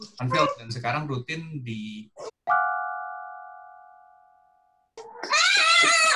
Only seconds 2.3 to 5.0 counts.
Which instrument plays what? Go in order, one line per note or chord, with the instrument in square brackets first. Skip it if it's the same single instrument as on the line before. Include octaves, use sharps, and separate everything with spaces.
[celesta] F5 F#5 G#5 D6 F6 F#6